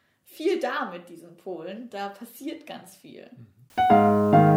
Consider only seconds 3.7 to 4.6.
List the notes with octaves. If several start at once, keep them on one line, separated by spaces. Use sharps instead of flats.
F#5
G#2 F5
D#3 F5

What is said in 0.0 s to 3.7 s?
viel da mit diesen Polen. Da passiert ganz viel. Mhm.